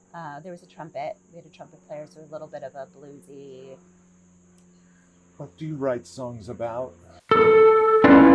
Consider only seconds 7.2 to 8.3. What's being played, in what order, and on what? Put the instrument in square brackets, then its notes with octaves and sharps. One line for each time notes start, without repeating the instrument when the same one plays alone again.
[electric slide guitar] A4
C#4 E4 F4 B4 D5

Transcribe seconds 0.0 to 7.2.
Uh, there was a trumpet. We had a trumpet player, so a little bit of a bluesy. What do you write songs about?